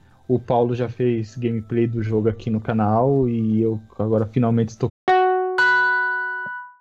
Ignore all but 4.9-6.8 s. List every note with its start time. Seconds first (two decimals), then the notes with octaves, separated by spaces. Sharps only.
5.08 F#4 F#5
5.58 B5 F#6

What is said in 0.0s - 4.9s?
O Paulo já fez gameplay do jogo aqui no canal e eu agora finalmente estou